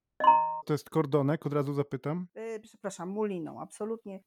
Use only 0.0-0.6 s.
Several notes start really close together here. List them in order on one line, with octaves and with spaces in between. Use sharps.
D#5 C6 A#5